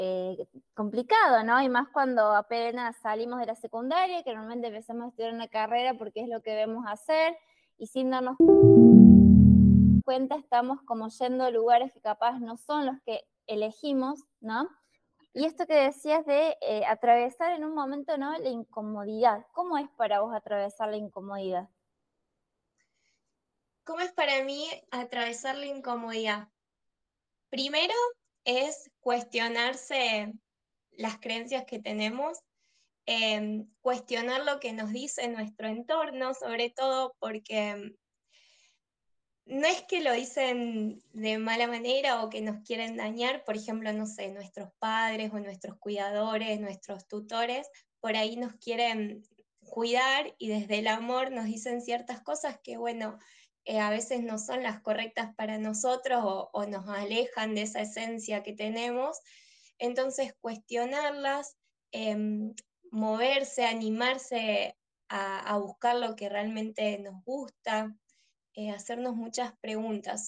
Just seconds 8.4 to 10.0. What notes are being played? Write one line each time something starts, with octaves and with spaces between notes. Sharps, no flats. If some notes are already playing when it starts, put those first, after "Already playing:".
Already playing: E4
G4
A#2
A#3
G3
E2
E2
B2